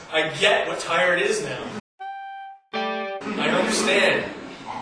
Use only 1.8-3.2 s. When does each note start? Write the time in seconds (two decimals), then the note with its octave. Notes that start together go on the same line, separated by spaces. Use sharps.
2.00 G5
2.74 A3 G4 D5 G5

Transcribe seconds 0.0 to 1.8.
I get what tired is now.